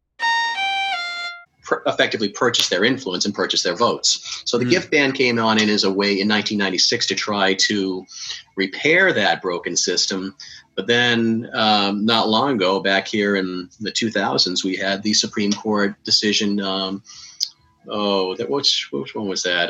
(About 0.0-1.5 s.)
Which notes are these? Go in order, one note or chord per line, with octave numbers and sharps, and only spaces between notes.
A#5
G5
F5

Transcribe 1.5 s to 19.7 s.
pr- effectively purchase their influence and purchase their votes. So the Mm. gift ban came on in as a way in 1996 to try to repair that broken system. But then, um, not long ago, back here in the 2000s, we had the Supreme Court decision. Um, oh, that which which one was that?